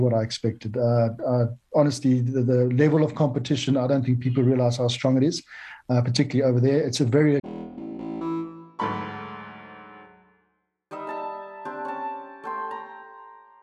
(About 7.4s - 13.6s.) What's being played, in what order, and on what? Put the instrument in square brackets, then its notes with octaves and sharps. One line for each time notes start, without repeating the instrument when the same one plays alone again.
[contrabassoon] E1
A1
A1
E3
[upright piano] D2 G#2 F#3 A4 B5 C#6
[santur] G3 D#4 D#5 E5
E5 A5 A#5
C4 D4 G4
C#4 A5
A3 G5 C6
A#5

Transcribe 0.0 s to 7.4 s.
what I expected. Uh, uh, honestly, the, the, level of competition, I don't think people realize how strong it is uh, particularly over there. It's a very